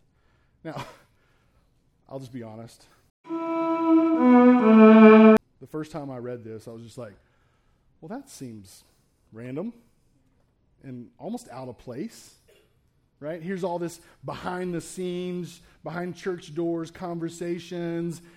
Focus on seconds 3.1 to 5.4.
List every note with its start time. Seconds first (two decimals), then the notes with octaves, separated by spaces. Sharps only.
3.29 E4
4.18 B3
4.63 A3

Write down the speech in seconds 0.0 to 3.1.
Now, I'll just be honest.